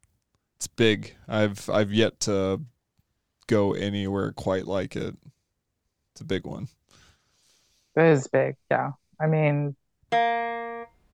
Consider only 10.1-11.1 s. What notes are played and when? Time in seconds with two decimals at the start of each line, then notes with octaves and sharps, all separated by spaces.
10.12 A#3